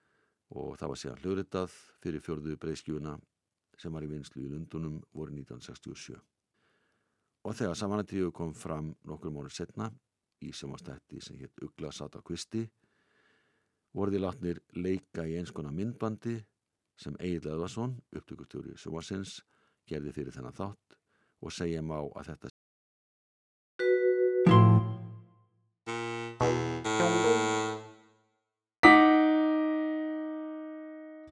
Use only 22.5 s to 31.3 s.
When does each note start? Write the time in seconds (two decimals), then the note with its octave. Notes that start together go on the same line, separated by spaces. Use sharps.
23.79 F#4 B4
24.46 A2 F3 E4 C6
25.87 A#2
26.41 E2 B2
26.85 A2
27.00 F3
27.24 A#3
28.83 D#4 F#5 D6 B6